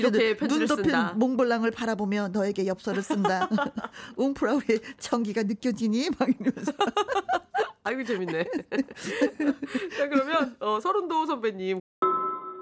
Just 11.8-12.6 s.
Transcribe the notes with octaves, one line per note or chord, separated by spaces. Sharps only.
F#4 E6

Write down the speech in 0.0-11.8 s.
이렇게 눈 편지를 덮인 쓴다. 몽블랑을 바라보며 너에게 엽서를 쓴다. 웅프라우의 청기가 느껴지니? 막 이러면서. 아이고 재밌네. 자 그러면 어, 서른도 선배님